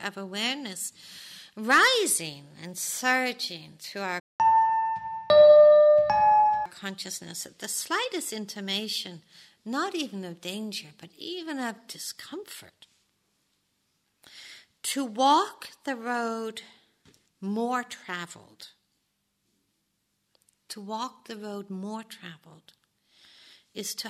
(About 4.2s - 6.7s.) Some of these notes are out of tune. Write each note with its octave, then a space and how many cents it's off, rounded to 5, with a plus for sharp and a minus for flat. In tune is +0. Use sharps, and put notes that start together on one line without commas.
A5 +25
D5 +35
G#5 +35